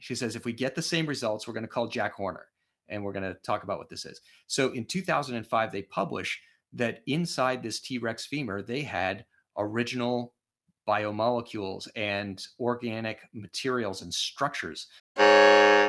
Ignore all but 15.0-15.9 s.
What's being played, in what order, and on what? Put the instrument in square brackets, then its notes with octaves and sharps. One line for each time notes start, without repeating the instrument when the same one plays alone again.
[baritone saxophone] G#2 [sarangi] C#5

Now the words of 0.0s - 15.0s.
She says, if we get the same results, we're going to call Jack Horner and we're going to talk about what this is. So in 2005, they publish that inside this T Rex femur, they had original biomolecules and organic materials and structures.